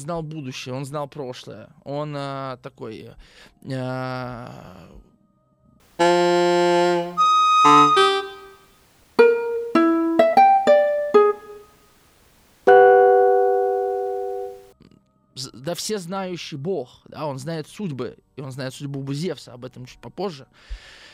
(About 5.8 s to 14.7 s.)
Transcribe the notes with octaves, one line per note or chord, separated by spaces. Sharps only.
F3
D#6
D3
G4
A#4
E4
E5
G5
D5
G#4
G4 B4 F#5 F#6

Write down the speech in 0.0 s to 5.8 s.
знал будущее, он знал прошлое, он а, такой а,